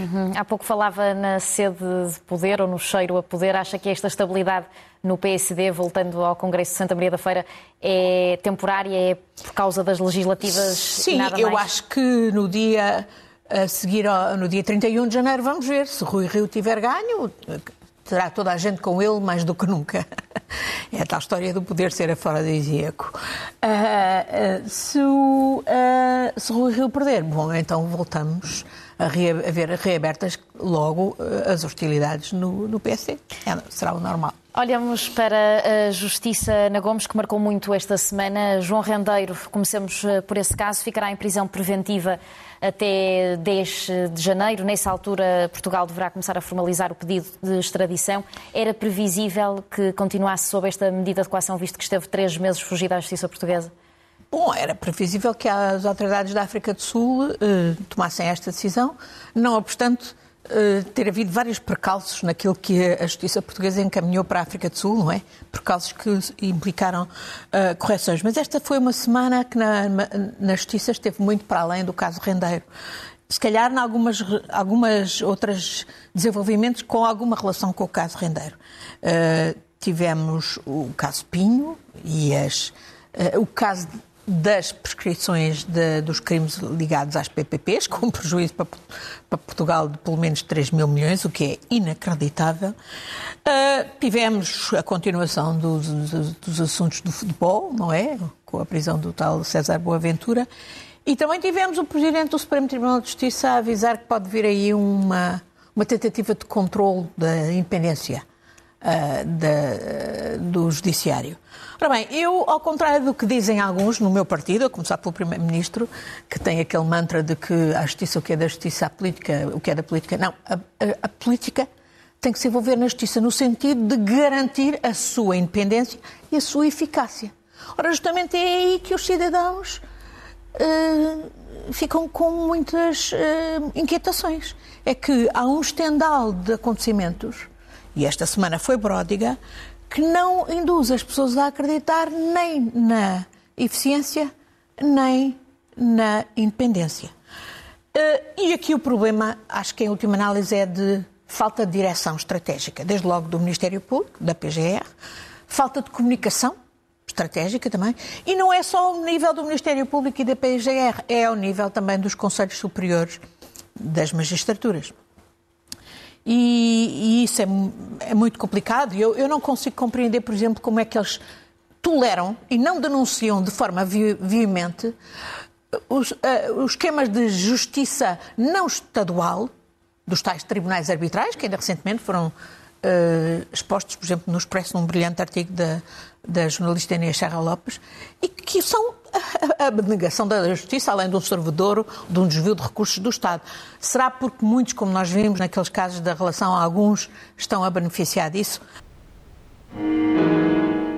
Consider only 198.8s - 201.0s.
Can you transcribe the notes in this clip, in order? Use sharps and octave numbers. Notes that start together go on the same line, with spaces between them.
G#2 A#3
E3 F#3 G#3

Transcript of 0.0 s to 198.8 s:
Uhum. Há pouco falava na sede de poder ou no cheiro a poder. Acha que esta estabilidade no PSD, voltando ao Congresso de Santa Maria da Feira, é temporária, é por causa das legislativas? Sim, eu acho que no dia a seguir, no dia 31 de janeiro, vamos ver se Rui Rio tiver ganho. Terá toda a gente com ele mais do que nunca. É a tal história do poder ser afrodisíaco. Uh, uh, se, uh, se o Rio perder, bom, então voltamos a, a ver reabertas logo as hostilidades no, no PSD. É, será o normal. Olhamos para a Justiça na Gomes, que marcou muito esta semana. João Rendeiro, comecemos por esse caso, ficará em prisão preventiva até 10 de janeiro. Nessa altura, Portugal deverá começar a formalizar o pedido de extradição. Era previsível que continuasse sob esta medida de coação, visto que esteve três meses fugido à justiça portuguesa? Bom, era previsível que as autoridades da África do Sul eh, tomassem esta decisão. Não obstante, eh, ter havido vários percalços naquilo que a justiça portuguesa encaminhou para a África do Sul, não é? Percalços que implicaram uh, correções. Mas esta foi uma semana que na, na justiça esteve muito para além do caso Rendeiro. Se calhar em algumas, algumas outras desenvolvimentos com alguma relação com o caso Rendeiro. Uh, tivemos o caso Pinho e as, uh, o caso das prescrições de, dos crimes ligados às PPPs, com um prejuízo para, para, Portugal de pelo menos 3 mil milhões, o que é inacreditável. Uh, tivemos a continuação dos, assuntos do futebol, não é? Com a prisão do tal César Boaventura. E também tivemos o Presidente do Supremo Tribunal de Justiça a avisar que pode vir aí uma, uma tentativa de controle da independência uh, do Judiciário. Ora bem, eu, ao contrário do que dizem alguns no meu partido, a começar pelo Primeiro-Ministro, que tem aquele mantra de que a justiça, o que é da justiça, a política, o que é da política. Não, a, a, a política tem que se envolver na justiça no sentido de garantir a sua independência e a sua eficácia. Ora, justamente é aí que os cidadãos uh, ficam com muitas uh, inquietações. É que há um estendal de acontecimentos e esta semana foi pródiga, que não induz as pessoas a acreditar nem na eficiência, nem na independência. Eh, e aqui o problema, acho que em última análise, é de falta de direção estratégica, desde logo do Ministério Público, da PGR, falta de comunicação estratégica também, e não é só o nível do Ministério Público e da PGR, é ao nível também dos Conselhos Superiores das Magistraturas. E, e isso é, é, muito complicado. Eu, eu não consigo compreender, por exemplo, como é que eles toleram e não denunciam de forma veemente os, uh, os esquemas de justiça não estadual dos tais tribunais arbitrais, que ainda recentemente foram uh, expostos, por exemplo, no Expresso, num brilhante artigo da, da jornalista Inês Serra Lopes, e que são a abnegação da justiça, além de um servidor, de um desvio de recursos do Estado. Será porque muitos, como nós vimos naqueles casos da relação, alguns estão a beneficiar disso?